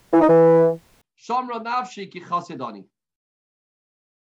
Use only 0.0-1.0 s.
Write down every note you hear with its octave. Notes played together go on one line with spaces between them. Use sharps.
E3
D#4
E3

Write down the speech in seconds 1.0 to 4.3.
Shamra Nafshi Ki Chasidani.